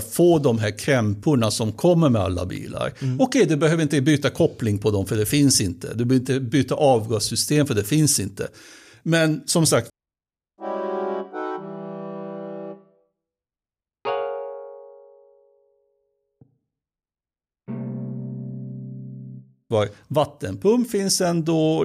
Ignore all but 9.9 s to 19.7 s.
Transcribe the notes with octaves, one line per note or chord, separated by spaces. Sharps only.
G3 G#3 C#4 E4 F#4 G4
D#4 F#4 A4 B4 F#5 G5
E3 G3
G#4 A#4 C#5 F5 F#5
C3 G3 A3 A#3